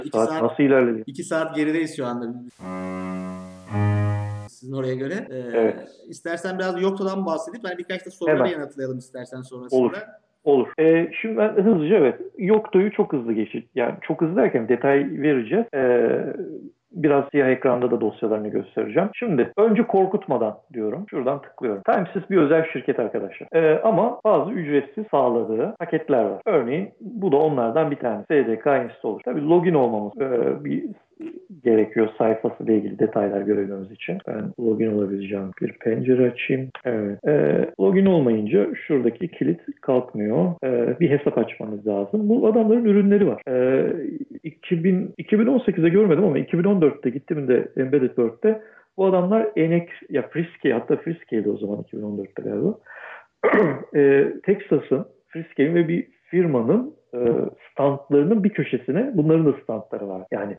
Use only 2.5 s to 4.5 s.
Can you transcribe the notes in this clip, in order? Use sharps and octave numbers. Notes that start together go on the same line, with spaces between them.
F#2
G#2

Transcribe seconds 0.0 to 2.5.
iki saat, saat, nasıl ilerledi? iki saat gerideyiz şu anda